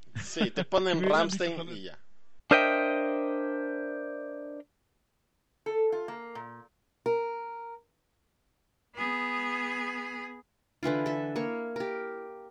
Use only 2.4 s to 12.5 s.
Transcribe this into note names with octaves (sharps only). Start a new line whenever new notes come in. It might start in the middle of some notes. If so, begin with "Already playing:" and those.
D4 A#4 C5 D#5 E5 G5
A4
F4
A#3
A#2
A#4
B3 G#4
D3 E3 E4 F4
A4 E5
A#3 C#5
G4 A#4